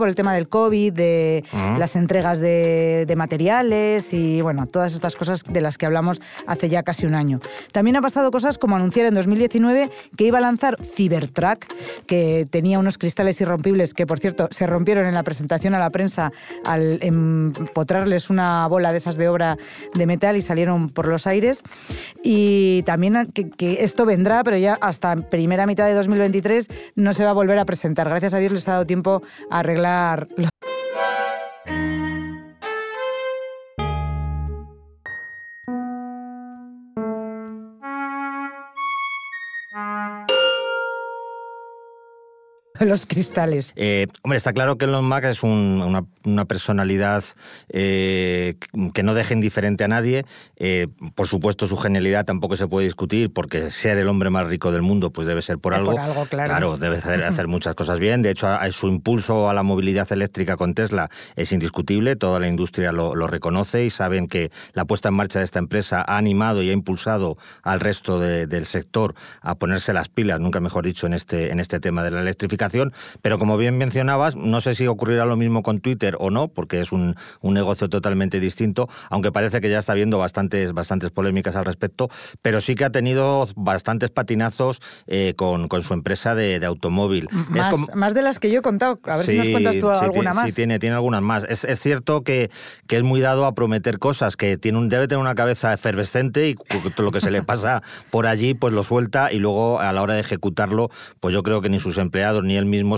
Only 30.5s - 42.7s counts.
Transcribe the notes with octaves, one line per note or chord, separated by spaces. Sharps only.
C5
B4 C#5 E5 F#5 G5
E2 D#4
A4
C5
D2 G#4
A#6
B3
A3
C#4
C#6
A#6
G#3
G#4 A#4 C5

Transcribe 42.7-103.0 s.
de los cristales. Eh, hombre, está claro que Elon Musk es un- una, una personalidad eh, que no deja indiferente a nadie. Eh, por supuesto, su genialidad tampoco se puede discutir, porque ser el hombre más rico del mundo pues debe ser por algo. por algo, claro. debe hacer, hacer muchas cosas bien. De hecho, su impulso a la movilidad eléctrica con Tesla es indiscutible. Toda la industria lo, lo reconoce y saben que la puesta en marcha de esta empresa ha animado y ha impulsado al resto de- del sector a ponerse las pilas, nunca mejor dicho, en este, en este tema de la electrificación. Pero como bien mencionabas, no sé si ocurrirá lo mismo con Twitter o no, porque es un, un negocio totalmente distinto, aunque parece que ya está habiendo bastantes, bastantes polémicas al respecto, pero sí que ha tenido bastantes patinazos eh, con, con su empresa de, de automóvil. Más, como- más de las que yo he contado. A ver si nos cuentas tú sí, alguna más. Sí, tiene, tiene algunas más. Es, es cierto que, que es muy dado a prometer cosas, que tiene un, debe tener una cabeza efervescente y lo que se le pasa por allí, pues lo suelta y luego a la hora de ejecutarlo, pues yo creo que ni sus empleados ni él mismo